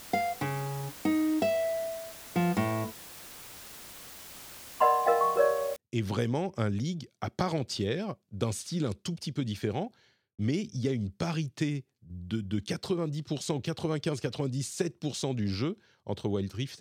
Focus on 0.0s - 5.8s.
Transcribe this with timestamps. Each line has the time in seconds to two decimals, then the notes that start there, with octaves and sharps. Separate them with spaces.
0.13 F5
0.41 C#3
1.05 D#4
1.42 E5
2.36 F3
2.57 A2
4.80 A#4 D5 D#5 F#5 B5 C6
5.06 A#4 D#5 F5 G5
5.21 C#6
5.36 G4 A#4 C#5 D5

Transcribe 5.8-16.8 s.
est vraiment un ligue à part entière, d'un style un tout petit peu différent, mais il y a une parité de, 90%, 95, 97% du jeu entre Wild Rift